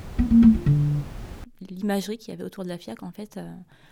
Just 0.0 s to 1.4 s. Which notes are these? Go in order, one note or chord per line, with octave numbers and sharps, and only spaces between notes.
B3
A#3
A3
F4
D3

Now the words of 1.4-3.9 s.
l'imagerie qu'il y avait autour de la FIAC, en fait, euh,